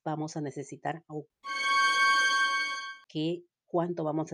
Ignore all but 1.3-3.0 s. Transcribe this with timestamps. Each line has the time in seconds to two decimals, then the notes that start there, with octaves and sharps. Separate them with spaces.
1.48 C#6 G6 C#7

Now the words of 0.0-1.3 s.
vamos a necesitar o